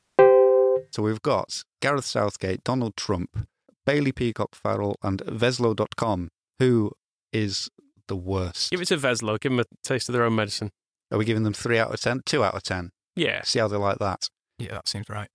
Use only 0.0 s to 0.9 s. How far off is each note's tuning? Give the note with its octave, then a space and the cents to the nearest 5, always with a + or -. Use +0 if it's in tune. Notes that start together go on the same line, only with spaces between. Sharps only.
G4 +0 C5 -25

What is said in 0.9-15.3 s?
So we've got Gareth Southgate, Donald Trump, Bailey Peacock Farrell, and Veslo.com, who is the worst. Give it to Veslo. Give them a taste of their own medicine. Are we giving them three out of ten? Two out of ten. Yeah. See how they like that. Yeah, that seems right.